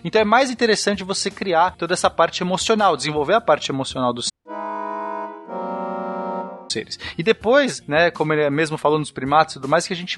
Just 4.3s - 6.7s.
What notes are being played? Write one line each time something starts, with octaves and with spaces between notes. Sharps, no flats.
G#3 D#4 E4 B4
F#3 G3 A#3 C4 A#4